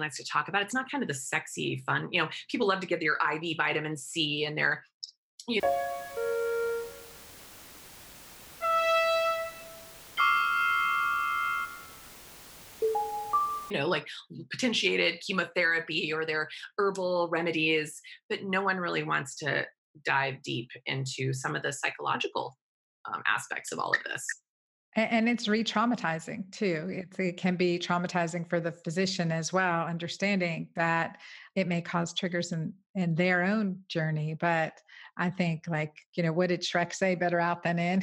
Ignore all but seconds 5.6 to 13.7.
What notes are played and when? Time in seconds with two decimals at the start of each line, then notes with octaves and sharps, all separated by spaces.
5.63 C#5 F5
6.17 A#4
8.63 E5
10.17 C#6 D6 E6 F6 C7 G7
12.82 A4
12.95 G#5
13.33 D6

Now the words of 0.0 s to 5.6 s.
likes to talk about. It's not kind of the sexy, fun, you know, people love to get their IV vitamin C and their you